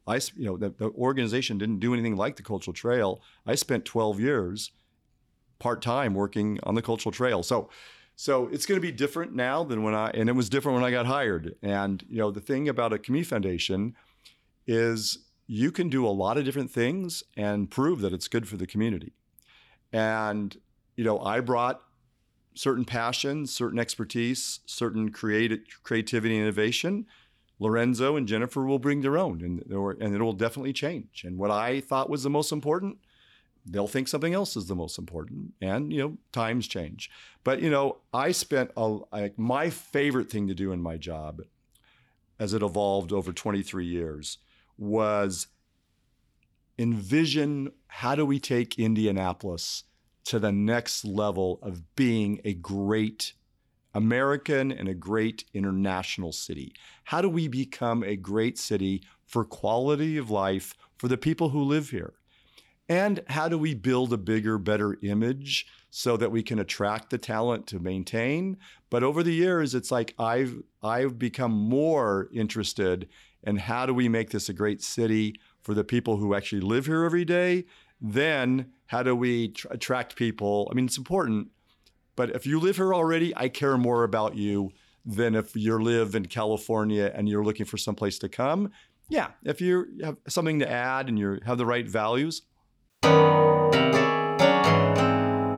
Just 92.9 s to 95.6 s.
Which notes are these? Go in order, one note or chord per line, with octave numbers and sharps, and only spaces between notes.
F#2 D#3 B3 D4 D#4 B4
C3 F5 A#5 B5
G#4 C#5 D5 E5
F#3 C#4 D4
G#2 E3 C6
G#3 C4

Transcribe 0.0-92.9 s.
I, you know, the, the organization didn't do anything like the cultural trail. I spent 12 years part time working on the cultural trail. So, so it's going to be different now than when I, and it was different when I got hired. And, you know, the thing about a community foundation is you can do a lot of different things and prove that it's good for the community. And, you know, I brought certain passion, certain expertise, certain creative, creativity innovation. Lorenzo and Jennifer will bring their own, and, and it will definitely change. And what I thought was the most important, they'll think something else is the most important. And you know, times change. But you know, I spent my favorite thing to do in my job, as it evolved over 23 years, was envision how do we take Indianapolis to the next level of being a great American and a great international city? How do we become a great city for quality of life for the people who live here? And how do we build a bigger, better image so that we can attract the talent to maintain? But over the years, it's like I've I've become more interested in how do we make this a great city for the people who actually live here every day. Then how do we tr- attract people? I mean, it's important, but if you live here already, I care more about you than if you live in California and you're looking for someplace to come. Yeah, if you have something to add and you have the right values,